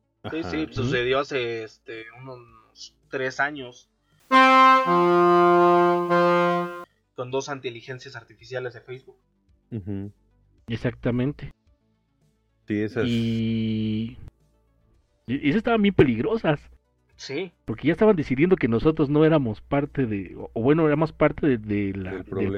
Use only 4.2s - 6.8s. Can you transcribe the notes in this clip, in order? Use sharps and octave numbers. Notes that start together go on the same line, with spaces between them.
C4
F3
F3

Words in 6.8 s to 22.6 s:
con dos inteligencias artificiales de Facebook. Exactamente. Sí, esas. Y... y esas estaban bien peligrosas. Sí. Porque ya estaban decidiendo que nosotros no éramos parte de, o bueno, éramos parte de, de la, Del del, problema.